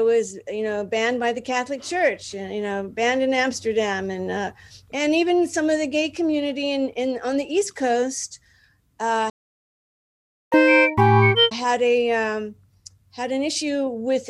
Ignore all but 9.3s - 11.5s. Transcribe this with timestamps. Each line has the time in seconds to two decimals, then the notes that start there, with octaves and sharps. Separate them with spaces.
10.52 D#4 C5 A#5
10.68 D7
10.98 A2 G4 G#5 B5 C#6
11.22 C#7
11.36 A#4 G7